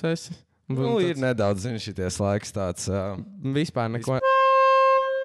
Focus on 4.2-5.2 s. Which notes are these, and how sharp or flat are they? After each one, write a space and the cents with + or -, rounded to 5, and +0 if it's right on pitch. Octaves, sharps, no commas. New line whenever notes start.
C5 +30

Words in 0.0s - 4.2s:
Esi. Nu, ir tāds- nedaudz, zini, šities laiks tāds. Uh, Vispār neko.